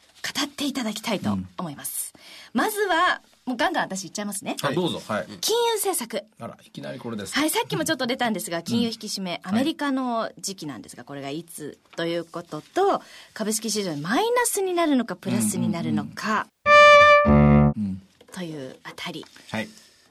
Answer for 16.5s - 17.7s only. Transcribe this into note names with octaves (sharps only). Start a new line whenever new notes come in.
D5
D2